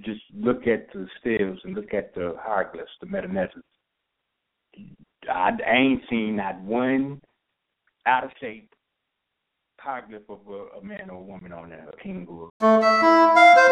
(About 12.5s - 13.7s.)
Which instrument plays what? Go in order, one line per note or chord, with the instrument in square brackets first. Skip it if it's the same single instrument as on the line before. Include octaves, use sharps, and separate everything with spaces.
[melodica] A3
E5
E4
F5
C5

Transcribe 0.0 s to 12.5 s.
just look at the stelae and look at the hieroglyphs, the I, I ain't seen not one out of shape hieroglyph of a, a man or a woman on there, a king or